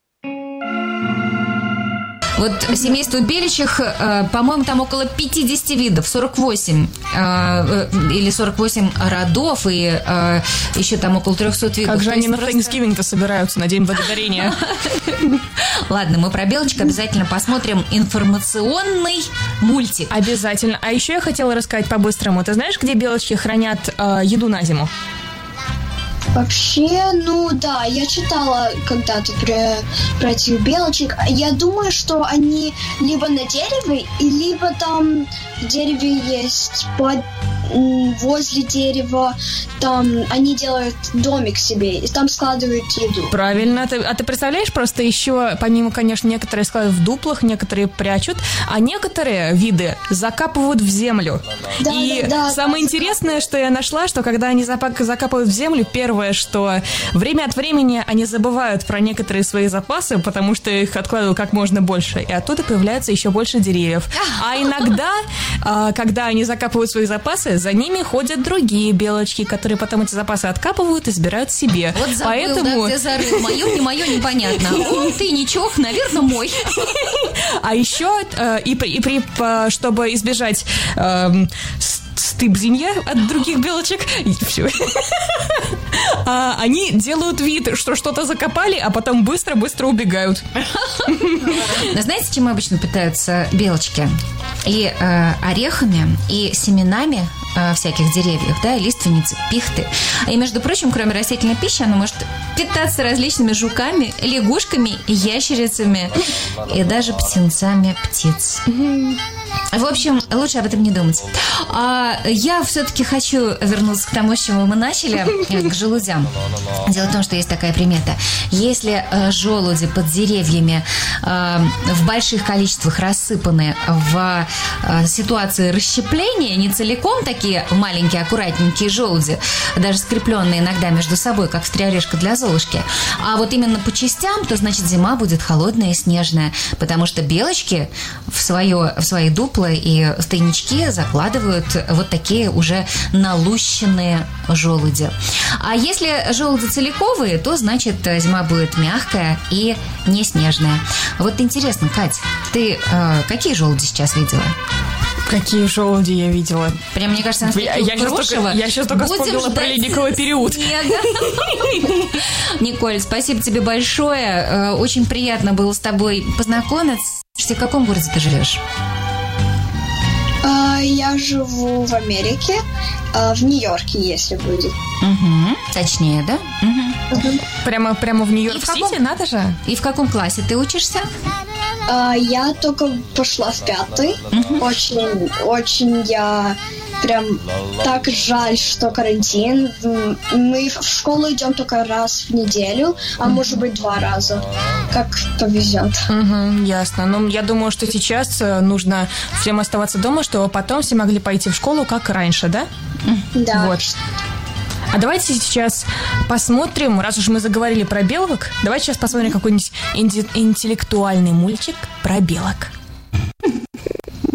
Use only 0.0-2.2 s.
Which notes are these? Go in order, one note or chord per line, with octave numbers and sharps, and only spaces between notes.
C#4
A3 F4 F5
G#2 B2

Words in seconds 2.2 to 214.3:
Вот семейство беличьих, э, по-моему, там около 50 видов, 48 э, э, или 48 родов, и э, еще там около 300 видов. Как же они на просто- Thanksgiving-то собираются на День Благодарения? Ладно, мы про белочек обязательно посмотрим информационный мультик. Обязательно. А еще я хотела рассказать по-быстрому. Ты знаешь, где белочки хранят э, еду на зиму? Вообще, ну да, я читала когда-то про, про этих белочек. Я думаю, что они либо на дереве, и либо там в дереве есть под возле дерева, там они делают домик себе, и там складывают еду. Правильно. Ты- а ты представляешь, просто еще, помимо, конечно, некоторые складывают в дуплах, некоторые прячут, а некоторые виды закапывают в землю. Да, И да, да, самое да, интересное, что я нашла, что когда они закапывают в землю, первое, что время от времени они забывают про некоторые свои запасы, потому что их откладывают как можно больше, и оттуда появляется еще больше деревьев. А иногда, а, когда они закапывают свои запасы, за ними ходят другие белочки, которые потом эти запасы откапывают и забирают себе. Вот забыл, Поэтому... да, где зарыл. Мое, не мое, непонятно. О, ты ничего, наверное, мой. А еще э, и, при, и при- чтобы избежать эм, стыбзинья от других белочек, и всё. А, они делают вид, что что-то закопали, а потом быстро-быстро убегают. Знаете, чем обычно питаются белочки? И э, орехами, и семенами э, всяких деревьев, да, лиственницы, пихты. И, между прочим, кроме растительной пищи, она может питаться различными жуками, лягушками, ящерицами и даже птенцами птиц. В общем, лучше об этом не думать. А я все-таки хочу вернуться к тому, с чего мы начали, э, к желудям. Дело в том, что есть такая примета. Если э, желуди под деревьями в больших количествах рассыпаны в ситуации расщепления, не целиком такие маленькие, аккуратненькие желуди, даже скрепленные иногда между собой, как стрележка для Золушки, а вот именно по частям, то значит зима будет холодная и снежная, потому что белочки в, свое, в свои дупла и тайнички закладывают вот такие уже налущенные желуди. А если желуди целиковые, то значит зима будет мягкая и не снежная. Вот интересно, Кать, ты э, какие желуди сейчас видела? Какие желуди я видела. Прям, мне кажется, Я- я щас только- я щас только вспомнила про ледниковый период. Николь, спасибо тебе большое. Э, Очень приятно было с тобой познакомиться. В каком городе ты живешь? А, я живу в Америке, а, в Нью-Йорке, если будет. Точнее, да? Прямо, прямо в Нью-Йорк-Сити, каком- надо же. И в каком классе ты учишься? А, я только пошла в пятый. Очень, очень я прям так жаль, что карантин. Мы в школу идем только раз в неделю, а может быть два раза. Как повезет. Мгм, ясно. Ну, я думаю, что сейчас э, нужно всем оставаться дома, чтобы потом все могли пойти в школу, как раньше, да? Да. Вот. А давайте сейчас посмотрим, раз уж мы заговорили про белок, давайте сейчас посмотрим какой-нибудь интеллектуальный мультик про белок.